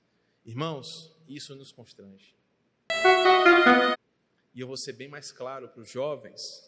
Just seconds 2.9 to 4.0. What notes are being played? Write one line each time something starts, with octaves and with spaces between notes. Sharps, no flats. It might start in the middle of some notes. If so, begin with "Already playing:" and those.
Already playing: E5
F#4
F#4 D#5
F4
B3